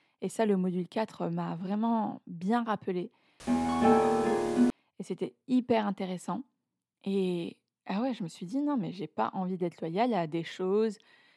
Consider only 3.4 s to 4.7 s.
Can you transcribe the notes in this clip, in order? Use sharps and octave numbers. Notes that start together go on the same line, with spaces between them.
E2
F#5 C#6
D#2 A#2 A#3 A4 G5 G#5
D#6
A#3 F4 G#4
B3